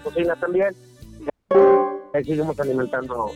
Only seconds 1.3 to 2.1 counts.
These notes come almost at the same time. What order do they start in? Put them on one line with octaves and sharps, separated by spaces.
C#5 G4 C5 D4